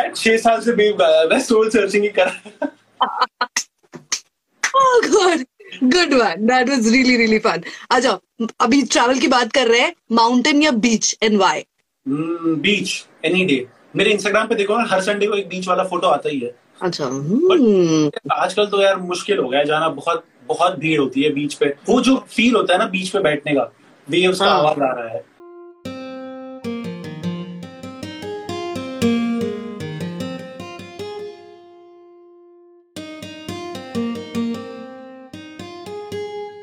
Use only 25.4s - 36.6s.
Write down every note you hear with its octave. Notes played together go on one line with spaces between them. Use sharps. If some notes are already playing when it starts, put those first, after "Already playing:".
Already playing: F4
C4
A#3
F3
D#3
F3
C4
C4
D#4
G#4
F4
C4
A#3
G#3
D#3
F3
C4
C4
F4
F4
G#4
F4
D#4
D#4
F4
C4
A#3
D#4
A#3
C4
D#4
F4
G#4
G#4